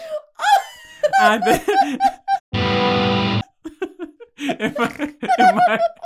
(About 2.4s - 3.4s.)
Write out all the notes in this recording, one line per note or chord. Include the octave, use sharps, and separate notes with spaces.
A2 G3 B3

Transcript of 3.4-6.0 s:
in, my, in, my,